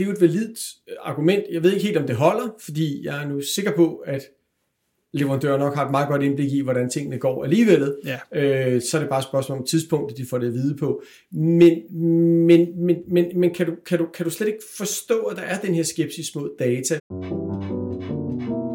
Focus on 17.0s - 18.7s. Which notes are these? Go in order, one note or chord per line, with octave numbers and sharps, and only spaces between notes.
F#2
E3 G3
G2
F#3 B3
F#2
D3 A#3 D4
B2
A#3 E4